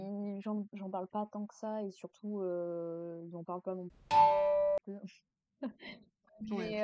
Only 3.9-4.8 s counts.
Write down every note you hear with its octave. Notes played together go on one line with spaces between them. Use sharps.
G3 A5